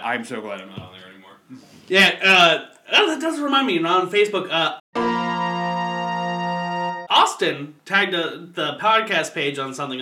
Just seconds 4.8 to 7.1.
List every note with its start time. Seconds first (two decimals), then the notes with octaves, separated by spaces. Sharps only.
4.95 F3 A#3 F4 A#5 B5